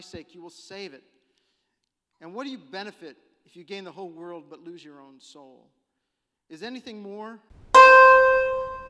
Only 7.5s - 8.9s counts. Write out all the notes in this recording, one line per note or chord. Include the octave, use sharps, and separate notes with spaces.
C5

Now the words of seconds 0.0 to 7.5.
sake, you will save it. And what do you benefit if you gain the whole world but lose your own soul? Is anything more